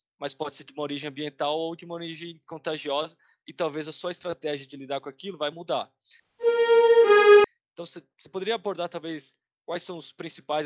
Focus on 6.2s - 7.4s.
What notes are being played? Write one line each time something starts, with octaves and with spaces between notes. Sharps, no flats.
A#4
G#4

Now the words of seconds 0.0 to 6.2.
mas pode ser de uma origem ambiental ou de uma origem contagiosa e talvez a sua estratégia de lidar com aquilo vai mudar.